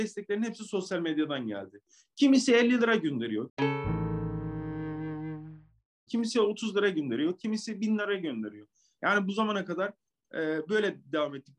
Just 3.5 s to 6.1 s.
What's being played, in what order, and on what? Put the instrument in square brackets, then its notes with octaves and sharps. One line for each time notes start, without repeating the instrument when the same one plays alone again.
[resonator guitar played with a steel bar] C#3 A4
[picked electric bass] A1 A2 E3 [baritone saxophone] D#3